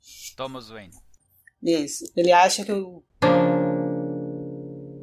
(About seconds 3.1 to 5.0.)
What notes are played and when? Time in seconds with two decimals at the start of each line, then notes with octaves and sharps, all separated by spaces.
3.22 C#3 F3 A#3 D4